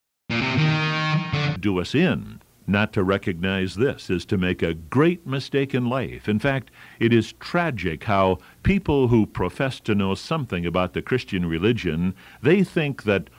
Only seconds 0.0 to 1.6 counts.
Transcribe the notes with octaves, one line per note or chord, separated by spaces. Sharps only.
A#2
C3
D#3
D3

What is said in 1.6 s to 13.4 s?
do us in. Not to recognize this is to make a great mistake in life. In fact, it is tragic how people who profess to know something about the Christian religion, they think that